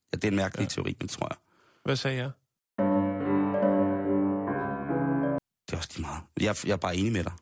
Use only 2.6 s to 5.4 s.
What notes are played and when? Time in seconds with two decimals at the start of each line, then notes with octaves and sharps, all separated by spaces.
2.78 G2 C#5
3.20 D3 G3
3.54 D5
3.62 G2 C#5
4.04 D3 G3
4.47 C#2
4.89 C#3 E3
5.23 D5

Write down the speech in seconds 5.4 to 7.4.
Det er også lige meget. Jeg, jeg er bare enig med dig.